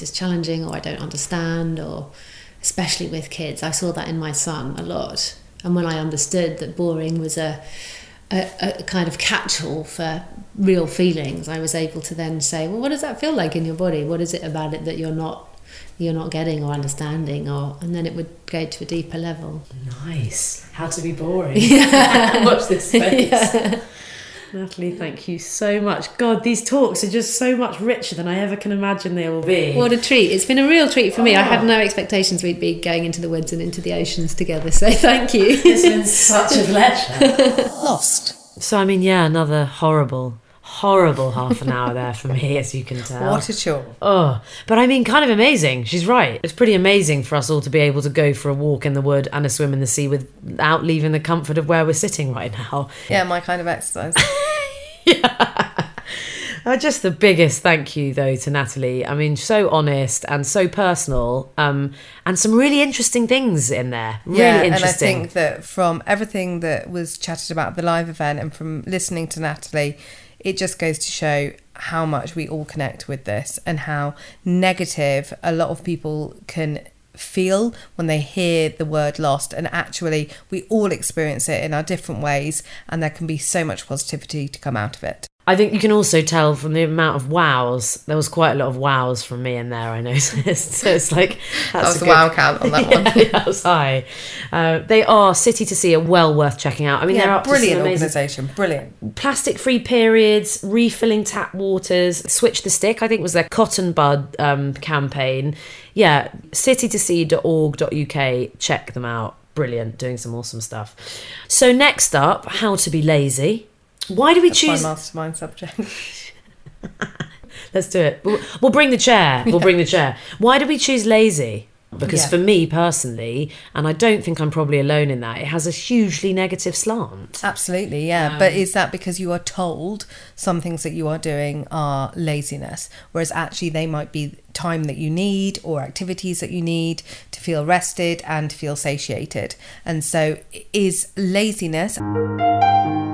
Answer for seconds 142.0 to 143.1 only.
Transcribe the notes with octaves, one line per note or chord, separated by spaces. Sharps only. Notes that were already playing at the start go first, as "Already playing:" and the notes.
Already playing: G#2
A#4
G#2 F5
G5
D#3